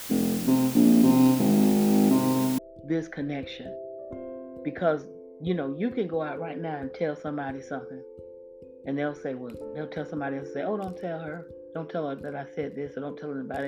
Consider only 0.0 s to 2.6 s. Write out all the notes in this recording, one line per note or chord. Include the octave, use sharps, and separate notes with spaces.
F1
C3
A#1
C3
G#1
C3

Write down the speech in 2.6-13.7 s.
this connection. Because, you know, you can go out right now and tell somebody something, and they'll say, well, they'll tell somebody else, say, oh, don't tell her. Don't tell her that I said this, or don't tell anybody.